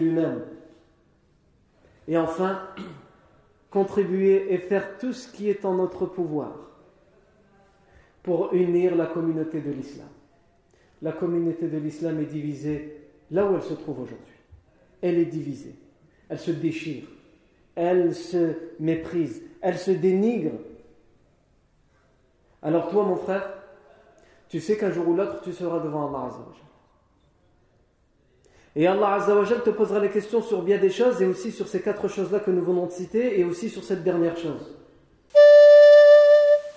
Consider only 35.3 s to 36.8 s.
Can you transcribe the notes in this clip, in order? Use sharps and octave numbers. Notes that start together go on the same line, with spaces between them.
D5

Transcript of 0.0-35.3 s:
lui-même. Et enfin, contribuer et faire tout ce qui est en notre pouvoir pour unir la communauté de l'islam. La communauté de l'islam est divisée là où elle se trouve aujourd'hui. Elle est divisée elle se déchire, elle se méprise, elle se dénigre. Alors toi, mon frère, tu sais qu'un jour ou l'autre, tu seras devant Allah Azzawajal. Et Allah Azzawajal te posera les questions sur bien des choses et aussi sur ces quatre choses-là que nous venons de citer et aussi sur cette dernière chose,